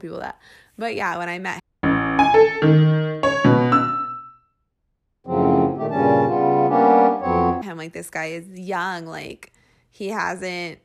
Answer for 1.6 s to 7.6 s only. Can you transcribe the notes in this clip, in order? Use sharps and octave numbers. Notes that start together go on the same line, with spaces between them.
A1
G#5
A4
D#3
C#5
B2
E6
F#2 A2 C#3 F3 F#3 C4
A#2 D#3 A3 G4
G2 A#2 C#3 G3 C#4 A5
C#3 G3 B3 F4
G3 A#3 B3 C#4 D4 G4
F2 F#3 B3 C4 C#5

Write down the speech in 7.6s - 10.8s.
him, like this guy is young, like he hasn't